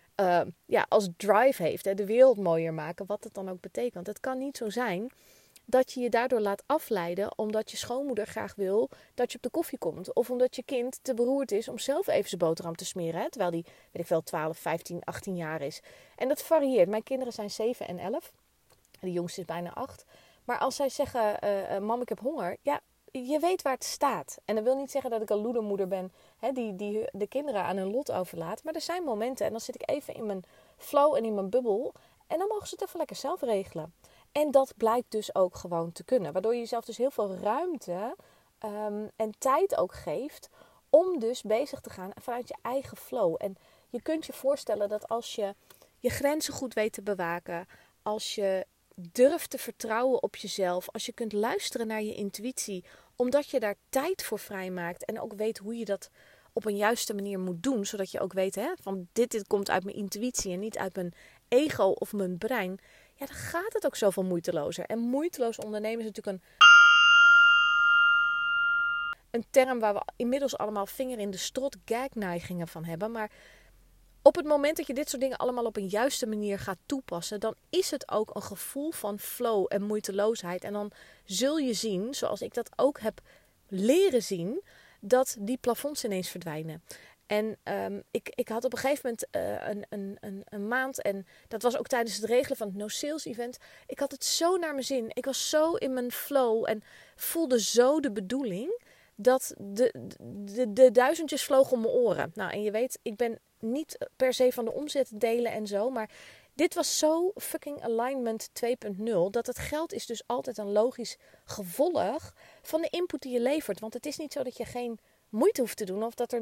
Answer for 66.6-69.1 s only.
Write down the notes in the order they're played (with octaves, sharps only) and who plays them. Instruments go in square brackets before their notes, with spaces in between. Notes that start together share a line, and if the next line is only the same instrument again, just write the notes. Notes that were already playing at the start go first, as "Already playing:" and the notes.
[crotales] D#6 F6 F7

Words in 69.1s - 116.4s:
een term waar we inmiddels allemaal vinger in de strot gagneigingen van hebben, maar op het moment dat je dit soort dingen allemaal op een juiste manier gaat toepassen, dan is het ook een gevoel van flow en moeiteloosheid. En dan zul je zien, zoals ik dat ook heb leren zien, dat die plafonds ineens verdwijnen. En um, ik, ik had op een gegeven moment uh, een, een, een, een, maand, en dat was ook tijdens het regelen van het No Sales Event. Ik had het zo naar mijn zin. Ik was zo in mijn flow en voelde zo de bedoeling dat de, de, de duizendjes vlogen om mijn oren. Nou, en je weet, ik ben niet per se van de omzet delen en zo, maar dit was zo fucking alignment 2.0 dat het geld is dus altijd een logisch gevolg van de input die je levert. Want het is niet zo dat je geen moeite hoeft te doen of dat er